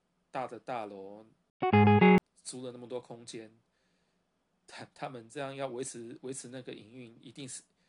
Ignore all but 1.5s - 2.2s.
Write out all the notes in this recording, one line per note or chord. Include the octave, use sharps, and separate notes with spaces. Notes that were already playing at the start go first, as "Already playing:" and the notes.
F#4
G#2 G#4
G#4
F#3 G#4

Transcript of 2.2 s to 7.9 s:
租了那么多空间，他他们这样要维持维持那个营运，一定是